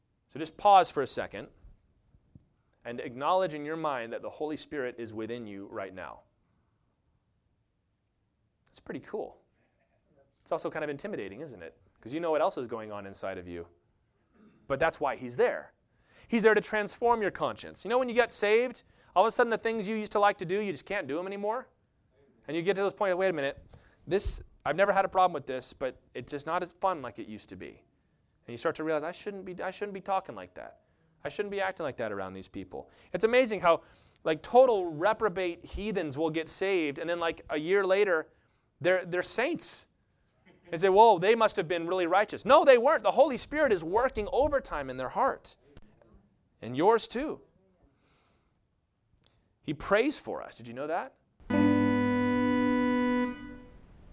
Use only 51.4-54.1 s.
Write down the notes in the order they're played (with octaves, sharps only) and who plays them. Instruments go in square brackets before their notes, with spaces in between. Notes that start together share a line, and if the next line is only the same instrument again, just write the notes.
[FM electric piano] G#2 D4 [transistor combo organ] B3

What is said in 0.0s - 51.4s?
So just pause for a second and acknowledge in your mind that the Holy Spirit is within you right now. It's pretty cool. It's also kind of intimidating, isn't it? Because you know what else is going on inside of you. But that's why He's there. He's there to transform your conscience. You know, when you get saved, all of a sudden the things you used to like to do, you just can't do them anymore. And you get to this point of, wait a minute, this, I've never had a problem with this, but it's just not as fun like it used to be. And you start to realize, I shouldn't be, I shouldn't be talking like that. I shouldn't be acting like that around these people. It's amazing how like total reprobate heathens will get saved and then like a year later they're they're saints. And say, whoa, they must have been really righteous. No, they weren't. The Holy Spirit is working overtime in their heart. And yours too. He prays for us. Did you know that?